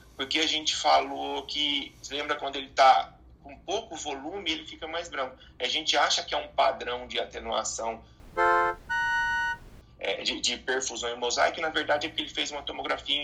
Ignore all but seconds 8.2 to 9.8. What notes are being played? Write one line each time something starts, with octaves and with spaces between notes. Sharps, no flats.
F4 A4 C5 C6
A#5 F#6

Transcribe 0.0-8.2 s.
porque a gente falou que, lembra quando ele está com pouco volume, ele fica mais branco. A gente acha que é um padrão de atenuação